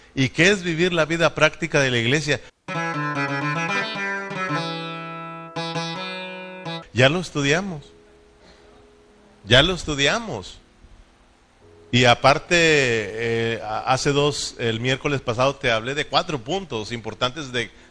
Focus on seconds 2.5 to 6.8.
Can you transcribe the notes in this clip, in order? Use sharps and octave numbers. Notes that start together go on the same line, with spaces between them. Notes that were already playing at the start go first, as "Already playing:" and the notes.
F#3
E3
D3
C#3
C#3
D3
E3
G3
B3
A3
G3
G3
F#3
D3
E3
E3
E3
F#3
E3